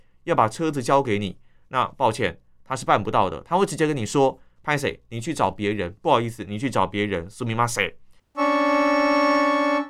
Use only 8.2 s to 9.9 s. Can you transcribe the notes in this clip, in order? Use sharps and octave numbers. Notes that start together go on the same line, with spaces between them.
C#4 D4 C#6 E6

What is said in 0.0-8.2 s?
要把车子交给你，那抱歉，他是办不到的。他会直接跟你说：“歹势，你去找别人，不好意思，你去找别人。”すみません，